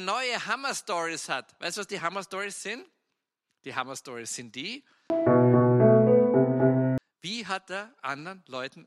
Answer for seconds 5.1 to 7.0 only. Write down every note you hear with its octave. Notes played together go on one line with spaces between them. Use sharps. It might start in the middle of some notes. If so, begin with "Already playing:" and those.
Already playing: E4
B2
B2
A3
B3
C3
C3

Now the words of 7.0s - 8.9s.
wie hat er anderen Leuten